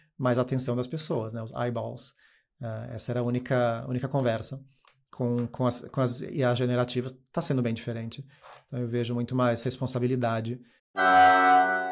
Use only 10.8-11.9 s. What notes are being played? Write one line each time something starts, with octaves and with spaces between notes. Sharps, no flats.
F#2 G4 E5 F#5